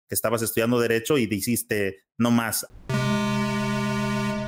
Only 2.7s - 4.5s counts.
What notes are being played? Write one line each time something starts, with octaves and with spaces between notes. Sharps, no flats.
C3 G#3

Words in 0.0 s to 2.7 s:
que estabas estudiando derecho y dijiste, no más,